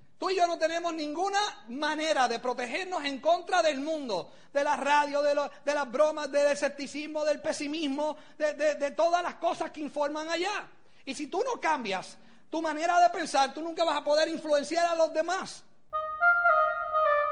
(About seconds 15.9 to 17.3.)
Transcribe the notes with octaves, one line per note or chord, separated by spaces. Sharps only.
D#5
F5
F5
D#5
D#5
D5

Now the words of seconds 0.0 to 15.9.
Tú y yo no tenemos ninguna manera de protegernos en contra del mundo, de la radio, de, las bromas, del escepticismo, del pesimismo, de todas las cosas que informan allá. Y si tú no cambias tu manera de pensar, tú nunca vas a poder influenciar a los demás